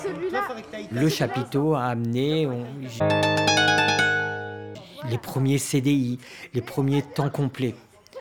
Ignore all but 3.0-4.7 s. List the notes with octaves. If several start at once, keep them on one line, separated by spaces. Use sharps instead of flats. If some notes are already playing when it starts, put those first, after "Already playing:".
Already playing: G#2 D#3
A5
A5
A5
G#5
F#5
G#5
A5
G#5
F#5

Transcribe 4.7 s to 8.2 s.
les premiers CDI, les premiers temps complets.